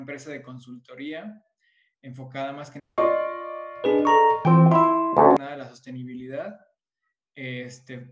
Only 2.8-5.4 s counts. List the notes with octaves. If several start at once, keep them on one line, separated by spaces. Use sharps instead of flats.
F4 D5 D#5 C#6
D4 G#4 B4
A4 A#5 C#6
E3 C4 F4 G5
E4 E5 C6
D2 C#4 F#4 A4